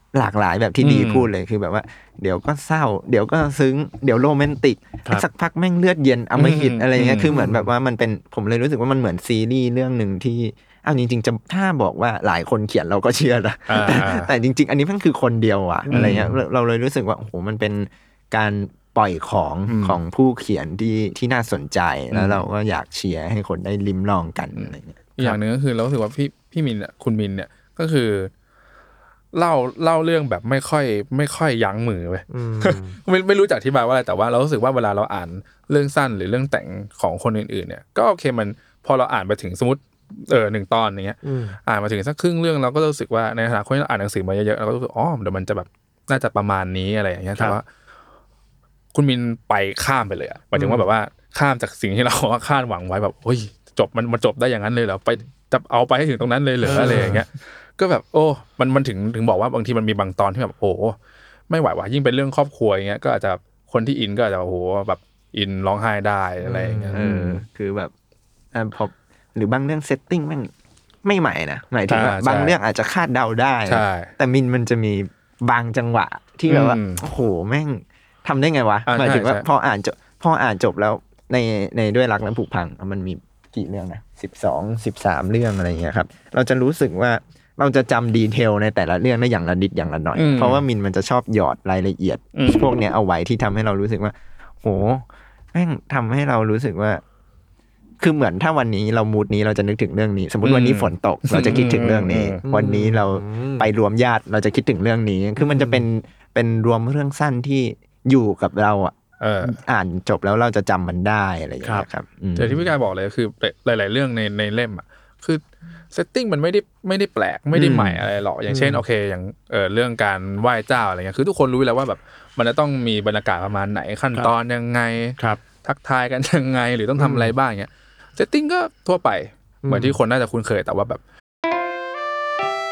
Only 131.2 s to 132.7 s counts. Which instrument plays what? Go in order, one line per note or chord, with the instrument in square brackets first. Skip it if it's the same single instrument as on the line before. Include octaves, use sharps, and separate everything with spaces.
[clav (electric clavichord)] E4
[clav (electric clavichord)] F4 [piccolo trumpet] C5
[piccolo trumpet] D5
[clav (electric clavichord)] G4 [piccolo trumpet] E5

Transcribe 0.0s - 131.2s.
หลากหลายแบบที่ดีอืมพูดเลยคือแบบว่าเดี๋ยวก็เศร้า เดี๋ยวก็ซึ้งเดี๋ยวโรแมนติกครับสักพักแม่งเลือดเย็นอมหิตอืมอะไรเงี้ยอืมคือเหมือนแบบว่ามันเป็นผมเลยรู้สึกว่ามันเหมือนซีรีส์เรื่องหนึ่งที่เอาจริง ๆ จะถ้าบอกว่าหลายคนเขียนเราก็เชื่อนะอ่าแต่อ่าแต่จริง ๆ อันนี้มันคือคนเดียวอะอะไรเงี้ยเราเราเลยรู้สึกว่าโอ้โหมันเป็นการปล่อยของอืมของผู้เขียนที่ที่น่าสนใจแล้อืวมเราก็อยากเชียร์ให้คนได้ลิ้มลองกันอะไรเงี้ยอีกอย่างหนึ่งก็คือเรารู้สึกว่าพี่พี่มินอะคุณมินเนี่ยก็คือเล่าเล่าเรื่องแบบไม่ค่อยไม่ค่อยยั้งมือเว้ยอืมไม่ไม่รู้จะอธิบายว่าอะไรแต่ว่าเรารู้สึกว่าเวลาเราอ่านเรื่องสั้นหรือเรื่องแต่งของคนอื่น ๆ เนี่ย ก็โอเคมันพอเราอ่านไปถึงสมมติเออหนึ่งตอนอย่างเงี้ยอืมอ่านมาถึงสักครึ่งเรื่องเราก็รู้สึกว่าในฐานะคนที่อ่านหนังสือมาเยอะๆเราก็รู้สึกอ๋อเดี๋ยวมันจะแบบน่าจะประมาณนี้อะไรอย่างเงี้ยแต่ว่าคุณมินไปข้ามไปเลยอะหมายถึงว่าแบบว่าข้ามจากสิ่งที่เราว่าคาดหวังไว้แบบเฮ้ยจบมันมันจบได้อย่างนั้นเลยเหรอไปจะเอาไปให้ถึงตรงนั้นเลยเหรออะไรอย่างเงี้ยก็แบบ โอ้มันมันถึงถึงบอกว่าบางทีมันมีบางตอนที่แบบโอ้ไม่ไหวว่ะยิ่งเป็นเรื่องครอบครัวอย่างเงี้ยก็อาจจะคนที่อินก็อาจจะโอ้โหแบบอินร้องไห้ได้อะไรอย่างเงี้ยเออคือแบบอ่าพอ หรือบางเรื่อง setting แม่ง ไม่ใหม่นะหมายถึงว่าอ่าใช่บางเรื่องอาจจะคาดเดาได้ใช่แต่มินมันจะมีบางจังหวะที่แบบว่าอืมโอ้โหแม่งทำได้ไงวะอ่าหมายถึงว่าใช่ใช่พออ่านจบพออ่านจบแล้วในในด้วยรักและผูกพังมันมีกี่เรื่องนะสิบสองสิบสามเรื่องอะไรอย่างเงี้ยครับ เราจะรู้สึกว่าเราจะจำดีเทลในแต่ละเรื่องได้อย่างละนิดอย่างละหน่อยอืมเพราะว่ามินมันจะชอบหยอดรายละเอียดอืมพวกเนี้ยเอาไว้ที่ทำให้เรารู้สึกว่าโหแม่งทำให้เรารู้สึกว่าคือเหมือนถ้าวันนี้เรามูดนี้เราจะนึกถึงเรื่องนี้ สมมติวันนี้ฝนตกเราจะคิดถึงเรื่องนี้อืมวันนี้เราอืมไปรวมญาติเราจะคิดถึงเรื่องนี้ คือมันจะเป็นเป็นรวมเรื่องสั้นที่อยู่กับเราอะเอออ่านจบแล้วเราจะจำมันได้อะไรอย่างเงี้ยครับอืมแต่ที่พี่กายบอกเลยคือหลาย ๆ เรื่องในในเล่มอะคือ setting มันไม่ได้ไม่ได้แปลกไม่ได้ใหม่อะไรหรอกอย่างเช่นโอเค อย่าง เออเรื่องการไหว้เจ้าอะไรเงี้ยคือทุกคนรู้อยู่แล้วว่าแบบมันจะต้องมีบรรยากาศประมาณไหนขั้นตอนยังไงครับทักทายกันยังไงหรือต้องทำอะไรบ้างเงี้ย setting ก็ทั่วไป เหมือนที่คนน่าจะคุ้นเคยแต่ว่าแบบ